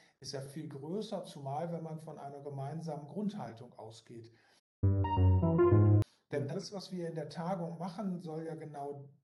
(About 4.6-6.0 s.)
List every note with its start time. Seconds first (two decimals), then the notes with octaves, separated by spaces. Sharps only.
4.83 G2
5.04 A#5
5.17 F#2
5.42 E3
5.58 F4
5.72 G#2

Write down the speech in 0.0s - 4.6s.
ist ja viel größer, zumal wenn man von einer gemeinsamen Grundhaltung ausgeht.